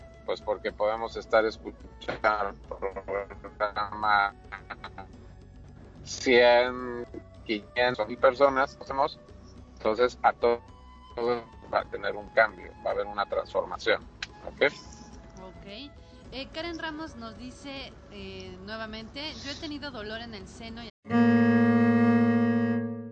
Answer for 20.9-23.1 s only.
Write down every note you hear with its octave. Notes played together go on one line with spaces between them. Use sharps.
A2 A#3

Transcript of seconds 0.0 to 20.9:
pues porque podemos estar escuchando programa 100, 500 personas, hacemos entonces, a todo, va a tener un cambio, va a haber una transformación. ¿Ok? Ok. Eh, Karen Ramos nos dice eh, nuevamente, yo he tenido dolor en el seno y